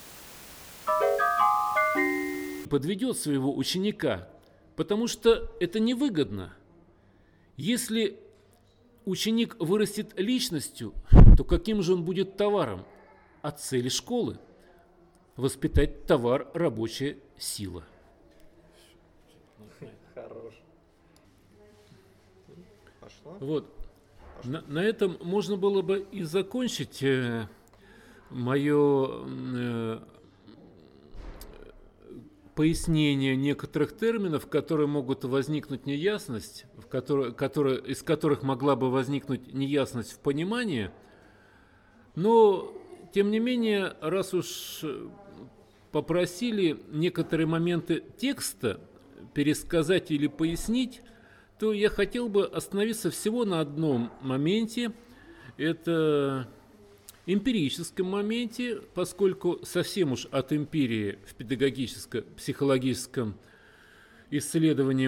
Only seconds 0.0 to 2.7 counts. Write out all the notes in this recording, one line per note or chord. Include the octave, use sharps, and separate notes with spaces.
D#5 B5 D6 E6
G#4 A#4 C#5 E5 F#5
F5 D6 D#6 G6 G#6
F#5 G#5 C6 D6 D#6
D#5 D6 F#6 C7
D4 F#4 A#6 C7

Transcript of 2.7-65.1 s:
подведет своего ученика, потому что это невыгодно. Если ученик вырастет личностью, то каким же он будет товаром? А цели школы– воспитать товар рабочая сила. Хорош. Пошла. Вот. На, на этом можно было бы и закончить э, мое э, пояснение некоторых терминов, которые могут возникнуть неясность, в которые, которые, из которых могла бы возникнуть неясность в понимании. Но, тем не менее, раз уж попросили некоторые моменты текста пересказать или пояснить, то я хотел бы остановиться всего на одном моменте. Это эмпирическом моменте, поскольку совсем уж от эмпирии в педагогическо-психологическом исследовании